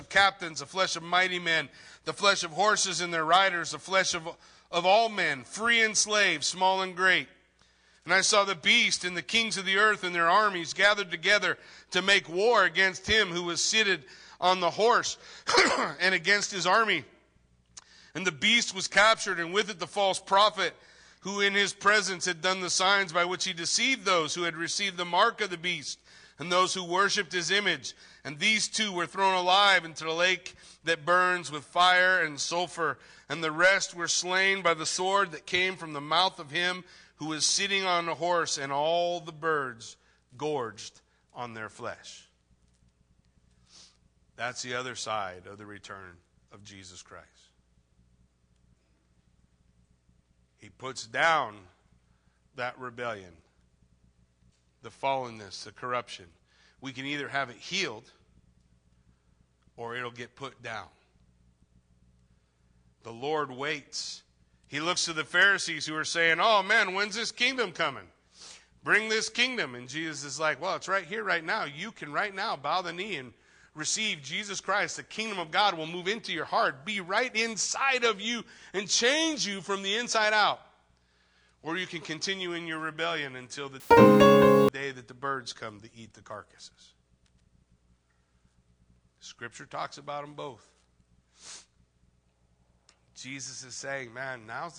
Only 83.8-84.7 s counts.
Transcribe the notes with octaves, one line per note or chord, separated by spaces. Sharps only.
A#4
C#3 G#3 C4 D#4 C5
C#5
C5